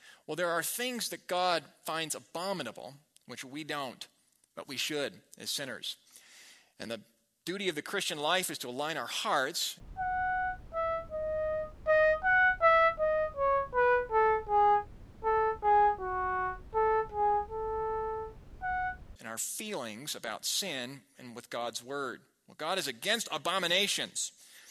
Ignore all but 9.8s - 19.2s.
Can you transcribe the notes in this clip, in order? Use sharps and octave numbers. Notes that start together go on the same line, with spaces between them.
F#5
E5
D#5
D#5
F#5
E5
D#5
C#5
B4
A4
G#4
A4
G#4
F#4
A4
G#4
A4
F#5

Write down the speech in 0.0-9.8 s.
Well, there are things that God finds abominable, which we don't, but we should as sinners. And the duty of the Christian life is to align our hearts